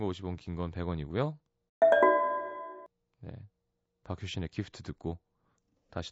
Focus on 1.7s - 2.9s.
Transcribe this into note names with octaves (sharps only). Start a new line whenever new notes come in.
E5
D5
F#4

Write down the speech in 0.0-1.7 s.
거 50원, 긴건 100원이고요.